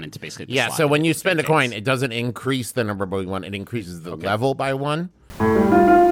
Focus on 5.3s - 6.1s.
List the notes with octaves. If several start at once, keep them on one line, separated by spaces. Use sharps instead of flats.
A2
G3
F4
F4